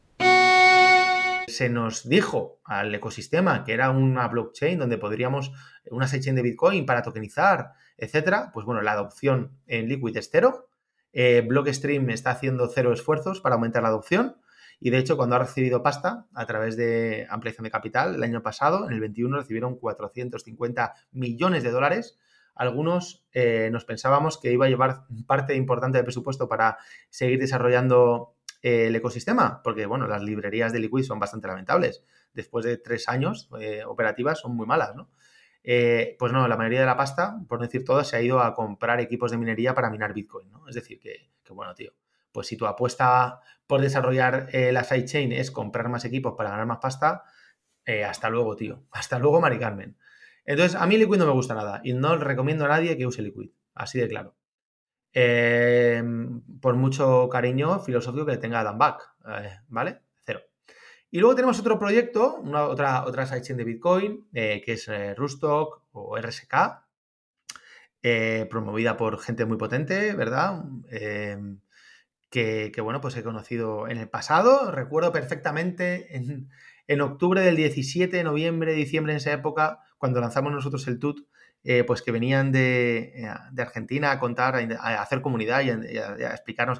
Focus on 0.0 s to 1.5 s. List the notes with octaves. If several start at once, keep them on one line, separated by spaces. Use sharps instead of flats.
F#4